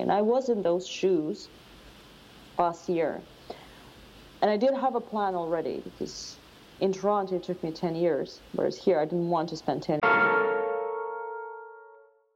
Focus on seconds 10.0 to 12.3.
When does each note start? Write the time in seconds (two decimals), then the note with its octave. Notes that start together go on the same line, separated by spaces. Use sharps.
10.03 A4 A#4 C#5 F5